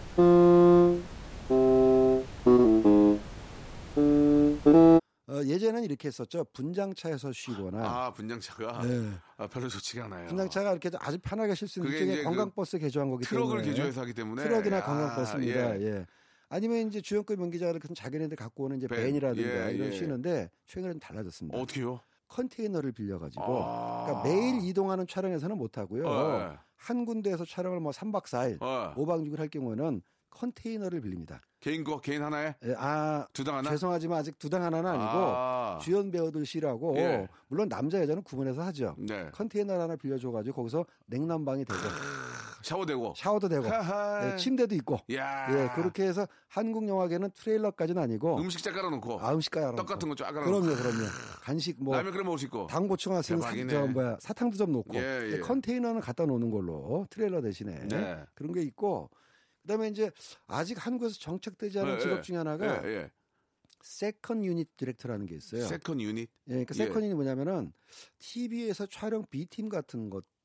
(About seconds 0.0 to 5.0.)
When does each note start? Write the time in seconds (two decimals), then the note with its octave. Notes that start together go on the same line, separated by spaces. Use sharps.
0.18 F3
1.50 C3
2.46 B2
2.58 B2
2.65 A2
2.84 G#2
3.97 D3
4.66 D3
4.73 E3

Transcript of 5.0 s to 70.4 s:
어, 예전에는 이렇게 했었죠. 분장차에서 쉬거나 아, 분장차가 네. 아, 별로 좋지가 않아요. 분장차가 이렇게 아주 편하게 쉴 수 있는 일종의 이제 관광버스 개조한 거기 트럭을 때문에 개조해서 하기 때문에 트럭이나 아, 관광버스입니다. 예. 예. 아니면 이제 주연급 연기자들 큰 자기네들 갖고 오는 이제 밴. 밴이라든가 예, 이런 예. 쉬는데 최근에는 달라졌습니다. 어떻게요? 컨테이너를 빌려가지고 아. 그러니까 매일 이동하는 촬영에서는 못 하고요. 어, 예. 한 군데에서 촬영을 뭐 3박 4일, 어. 5박 6일 할 경우에는 컨테이너를 빌립니다. 개인 거 개인 하나에 예, 아, 두 당 하나? 죄송하지만 아직 두 당 하나는 아니고 아. 주연 배우들 쉬라고 예. 물론 남자 여자는 구분해서 하죠. 네. 컨테이너 하나 빌려줘 가지고 거기서 냉난방이 되고 샤워되고. 샤워도 되고. 예, 침대도 있고 야. 예, 그렇게 해서 한국 영화계는 트레일러까지는 아니고 음식자 깔아놓고 아, 음식 가야 떡 같은 거 쫙 깔아놓고 그럼요, 그럼요. 간식 뭐 라면 끓여 먹을 수 있고. 당 사, 대박이네. 저 뭐야 사탕도 좀 놓고 예, 예. 컨테이너는 갖다 놓는 걸로 트레일러 대신에 네. 그런 게 있고 그다음에 이제 아직 한국에서 정착되지 않은 예, 직업 예. 중에 하나가 예, 예. second unit director라는 게 있어요. second unit. 예, 그러니까 예. 세컨 유닛이 뭐냐면은 TV에서 촬영 B 팀 같은 것